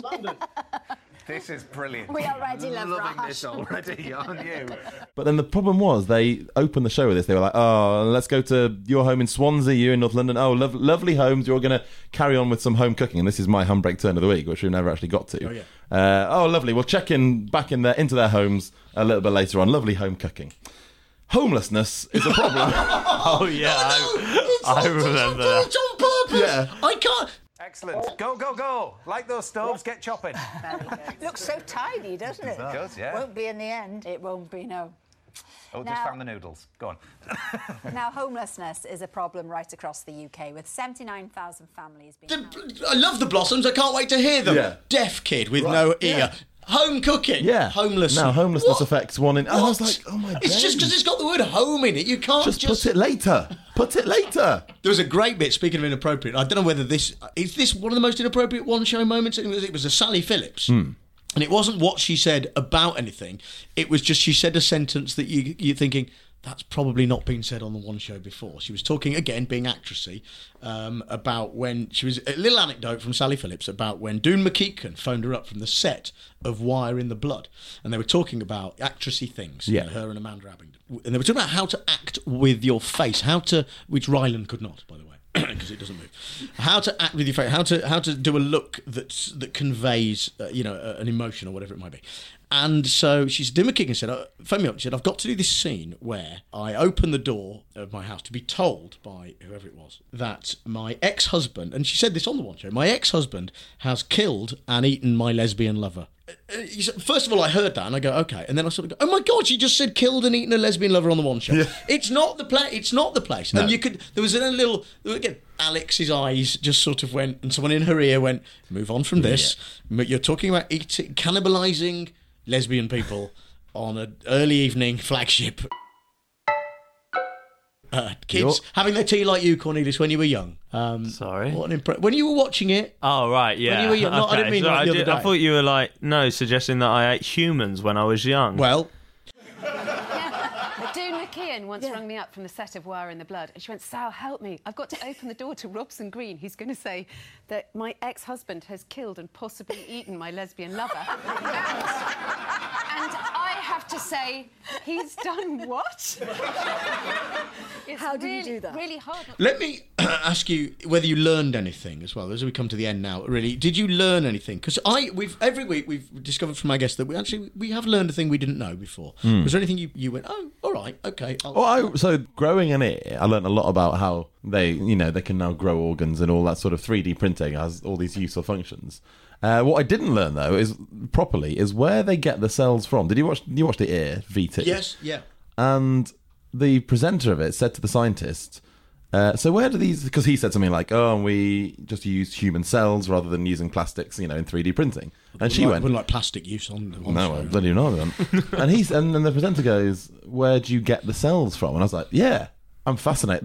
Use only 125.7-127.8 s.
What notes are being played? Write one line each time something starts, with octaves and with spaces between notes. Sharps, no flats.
B5
D5 A5 E6 B6 C7
C5 F#5 E6 F#6